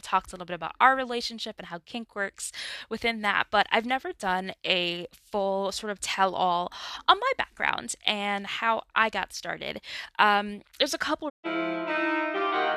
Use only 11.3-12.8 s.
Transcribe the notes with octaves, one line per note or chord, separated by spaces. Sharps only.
F3 G#3 E4
D#4 E4
F4 G4
D#3 A#3 G4 D#5 F5 F#5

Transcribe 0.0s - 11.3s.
talked a little bit about our relationship and how kink works within that. But I've never done a full sort of tell all on my background and how I got started. Um, there's a couple